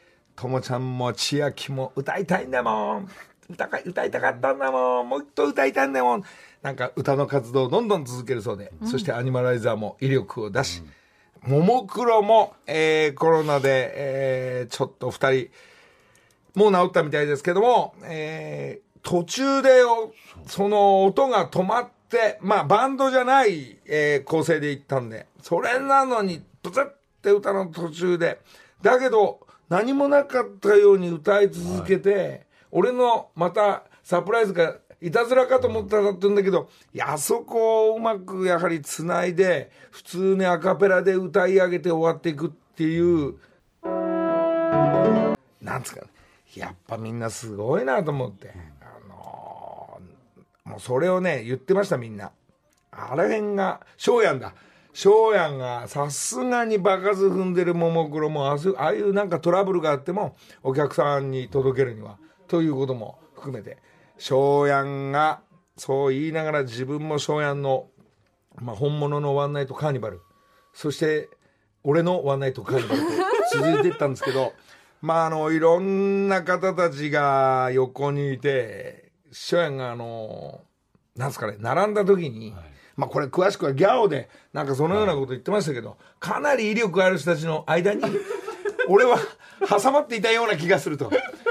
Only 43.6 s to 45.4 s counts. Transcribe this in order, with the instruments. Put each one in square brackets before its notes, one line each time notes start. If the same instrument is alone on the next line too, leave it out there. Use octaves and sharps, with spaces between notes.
[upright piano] F#3 [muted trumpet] E4
[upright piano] E3
D3
E3
F#3
A3
D4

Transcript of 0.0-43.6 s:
ともちゃんも千秋も歌いたいんだもん。歌か歌いたかったんだもん。もう一度歌いたいんだもん。なんか歌の活動をどんどん続けるそうで、そしてアニマライザーも威力を出し、ももクロも、えー、コロナで、えー、ちょっと二人、もう治ったみたいですけども、えー、途中でお、その音が止まって、まあバンドじゃない、えー、構成で行ったんで、それなのに、ブツって歌の途中で、だけど、何もなかったように歌い続けて、俺のまたサプライズがいたずらかと思ったらって言うんだけど、いや、あそこをうまくやはり繋いで、普通にアカペラで歌い上げて終わっていくっていう、